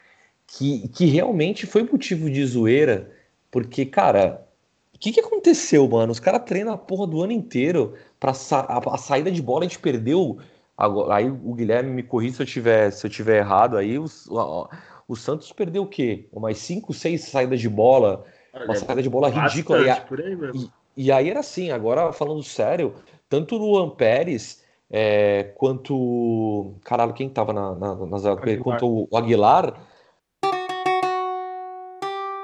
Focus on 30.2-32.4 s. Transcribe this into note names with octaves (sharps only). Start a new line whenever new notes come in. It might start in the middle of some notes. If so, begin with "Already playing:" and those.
G4
F#4
F#4
F#4
F#4
G4